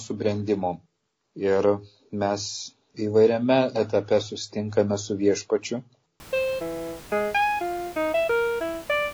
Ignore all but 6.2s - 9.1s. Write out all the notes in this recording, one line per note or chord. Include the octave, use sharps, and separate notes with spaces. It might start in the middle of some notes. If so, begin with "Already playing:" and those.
C5
E3
G#3
G#5
F4
D#4
E5
A#4
E4
D5